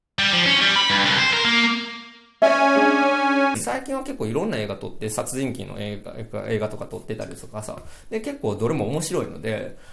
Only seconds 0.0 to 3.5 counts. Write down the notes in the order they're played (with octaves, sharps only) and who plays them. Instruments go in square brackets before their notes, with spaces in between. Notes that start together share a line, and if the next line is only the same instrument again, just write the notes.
[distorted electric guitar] G3
F3
C#4
G3
B5
G2
C2
C5
A#4
A#3
[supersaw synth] C#4 G#5 [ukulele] C#5 D5 E5
[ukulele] D4 G#4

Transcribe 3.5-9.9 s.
最近は結構いろんな映画撮って、殺人鬼の映画映画とか撮ってたりとかさ、で、結構どれも面白いので、